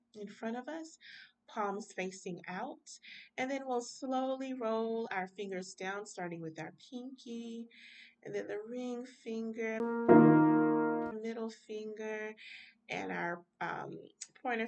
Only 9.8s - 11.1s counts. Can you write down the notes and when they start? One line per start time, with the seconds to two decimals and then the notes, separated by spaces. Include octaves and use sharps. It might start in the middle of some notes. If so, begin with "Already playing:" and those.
Already playing: A#3
10.08 D#3 A#3 F4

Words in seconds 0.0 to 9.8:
in front of us, palms facing out. And then we'll slowly roll our fingers down, starting with our pinky, and then the ring finger,